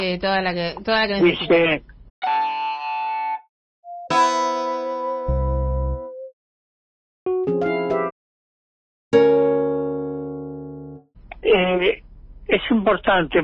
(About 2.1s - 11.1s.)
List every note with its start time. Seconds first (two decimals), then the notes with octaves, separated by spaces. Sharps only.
2.24 F#5 A5
3.85 F5
4.10 B3 E4 C5
5.28 C2
7.26 F#4
7.47 F3 C4 C#4 G#4
7.62 E4 F5
7.90 G4 B4 E5
9.13 D2 C#4 A#4 C#5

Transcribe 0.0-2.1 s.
Sí, toda la que, toda la que Dice,